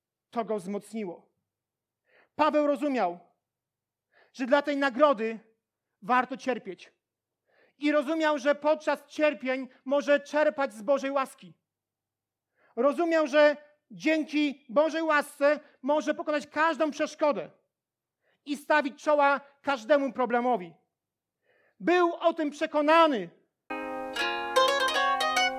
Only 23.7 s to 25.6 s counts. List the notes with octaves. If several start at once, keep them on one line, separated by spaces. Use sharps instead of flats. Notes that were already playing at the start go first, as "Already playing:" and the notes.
Already playing: C4 D#4 G#4
A#3 C#4 F4
C5
C#5
C5
D#5
C4 F#4 C#5
D#5
F#5